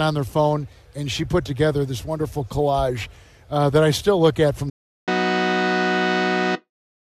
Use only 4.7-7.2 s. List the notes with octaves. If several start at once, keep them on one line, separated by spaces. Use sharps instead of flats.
F#3 B3 D#4 F#4